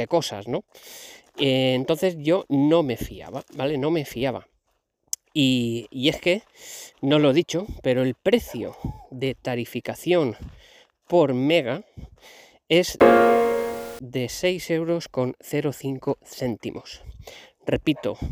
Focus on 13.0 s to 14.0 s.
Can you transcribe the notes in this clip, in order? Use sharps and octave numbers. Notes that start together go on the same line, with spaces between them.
A#3 F4 G#4 C5 C#5